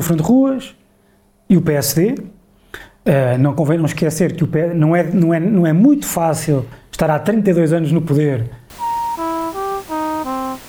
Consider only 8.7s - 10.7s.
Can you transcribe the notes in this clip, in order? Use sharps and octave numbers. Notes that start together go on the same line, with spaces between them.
A#5
E4
G4
D#4
C4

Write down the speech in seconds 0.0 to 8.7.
Fernando Ruas e o PSD. Uh, eh, não convém não esquecer que o PS, não, é, não, é, não é muito fácil estar há 32 anos no poder